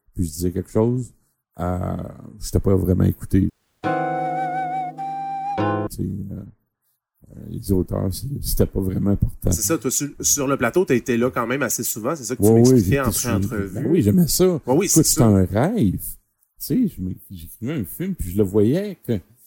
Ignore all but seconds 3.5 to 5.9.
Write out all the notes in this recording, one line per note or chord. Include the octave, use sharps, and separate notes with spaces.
D#3 E3 C4 F#5
G5
G#2 E3 F4